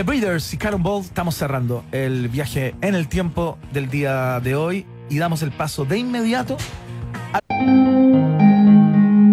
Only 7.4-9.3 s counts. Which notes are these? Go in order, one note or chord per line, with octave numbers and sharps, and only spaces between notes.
G5
C4
G5
C4
D#3
G#3 G5
D#3
G#3